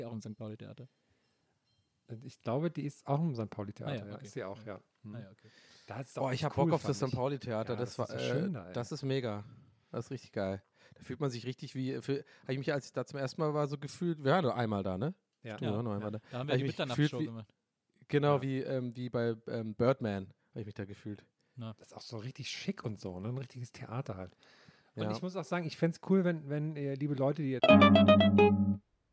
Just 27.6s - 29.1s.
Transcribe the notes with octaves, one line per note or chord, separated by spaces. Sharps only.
E5
G2 D#3 G#3 C#4 D#5
D5
E5
D#5
E5
G#4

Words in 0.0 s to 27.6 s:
auch im St. Pauli-Theater? Ich glaube, die ist auch im St. Pauli-Theater. Ah ja, ja, okay. Ist sie auch, ja. Hm. Ah, ja, okay. Da ist Oh, ich habe cool, Bock auf das St. Pauli-Theater. Ja, das, das war, ist so schön äh, da, das ist mega. Das ist richtig geil. Da fühlt man sich richtig wie, habe ich mich, als ich da zum ersten Mal war, so gefühlt, wir waren nur einmal da, ne? Ja. War nur einmal da. Da haben Hab wir ich die Mitternachtsshow wie- gemacht. Genau wie, ähm, wie bei ähm, Birdman, habe ich mich da gefühlt. Das ist auch so richtig schick und so, ne? ein richtiges Theater halt. Und Ja. ich muss auch sagen, ich fände es cool, wenn, wenn ihr, liebe Leute, die ihr